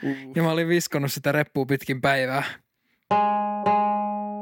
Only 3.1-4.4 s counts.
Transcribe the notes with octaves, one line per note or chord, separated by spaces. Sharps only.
G#3
G#3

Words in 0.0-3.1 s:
Uh. Ja mä olin viskonut sitä reppua pitkin päivää.